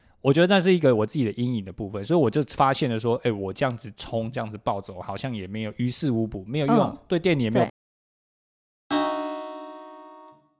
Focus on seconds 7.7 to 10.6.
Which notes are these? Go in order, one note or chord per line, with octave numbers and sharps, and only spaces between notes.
D4 D#4 F#4 E5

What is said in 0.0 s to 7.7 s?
我觉得那是一个我自己的阴影的部分，所以我就发现了说，哎、我这样子冲，这样子暴走，好像也没有于事无补，没有用，嗯对店里也没有对。